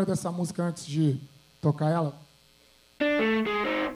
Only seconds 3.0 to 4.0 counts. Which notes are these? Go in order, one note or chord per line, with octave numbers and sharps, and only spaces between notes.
D4
A3
G#3
C4 D#4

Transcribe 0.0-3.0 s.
dessa música antes de tocar ela.